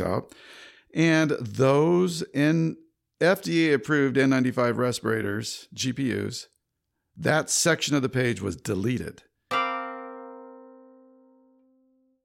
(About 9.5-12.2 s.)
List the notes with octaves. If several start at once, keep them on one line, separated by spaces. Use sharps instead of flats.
C4 A#4 F5 B5 D6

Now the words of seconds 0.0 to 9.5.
out, and those in FDA approved N95 respirators, GPUs, that section of the page was deleted.